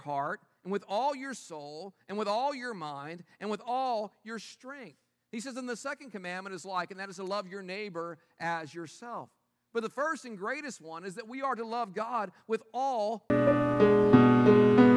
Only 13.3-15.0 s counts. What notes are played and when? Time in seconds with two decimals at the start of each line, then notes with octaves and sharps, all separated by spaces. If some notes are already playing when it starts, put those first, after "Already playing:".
Already playing: B2 G#3 D4
13.47 D4
13.80 G#3
14.13 B2
14.46 G#3
14.78 B3